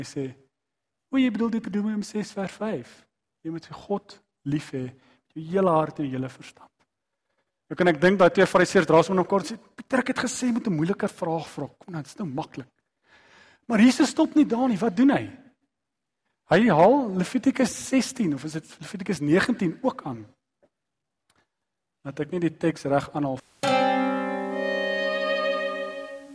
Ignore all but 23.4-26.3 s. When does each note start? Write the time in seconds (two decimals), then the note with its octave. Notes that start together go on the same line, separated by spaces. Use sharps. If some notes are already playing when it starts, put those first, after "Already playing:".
23.63 G3 C4 C#4
24.54 C#5 D#5